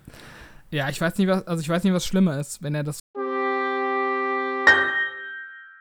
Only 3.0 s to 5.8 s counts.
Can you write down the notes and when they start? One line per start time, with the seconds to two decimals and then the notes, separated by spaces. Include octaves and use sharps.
3.16 C4 G4
4.67 G6 A#6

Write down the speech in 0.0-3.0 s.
Ja, ich weiß nicht, was, also ich weiß nicht, was schlimmer ist, wenn er das